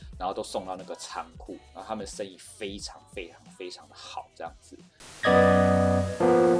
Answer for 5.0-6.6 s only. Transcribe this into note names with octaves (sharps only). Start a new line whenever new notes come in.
F#2 B3 D5 D#5 G#6 A#6
F3 A#3 B3